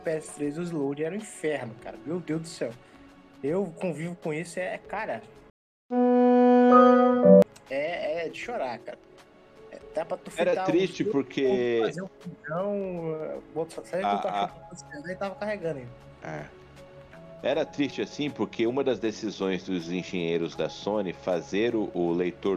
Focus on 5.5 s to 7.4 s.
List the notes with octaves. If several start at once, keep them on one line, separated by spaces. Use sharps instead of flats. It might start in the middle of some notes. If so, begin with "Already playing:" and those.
B3
C5 D#6
F#3 B4 D5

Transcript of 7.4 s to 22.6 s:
é, é de chorar, cara. É, dá pra tu Era triste um, porque. Fazer um outro, sabe, ah, ah. tava carregando ainda. É. Era triste assim porque uma das decisões dos engenheiros da Sony fazer o, o leitor